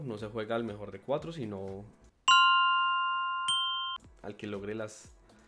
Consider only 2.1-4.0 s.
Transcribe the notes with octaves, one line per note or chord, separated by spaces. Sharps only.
C6 F6 F7
G7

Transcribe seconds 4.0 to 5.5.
al que logre las